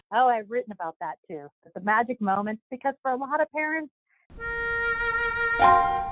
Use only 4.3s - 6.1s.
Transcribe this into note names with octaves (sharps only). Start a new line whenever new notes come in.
A#4
F5 G5 C6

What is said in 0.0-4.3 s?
Oh, I've written about that too. The magic moments, because for a lot of parents,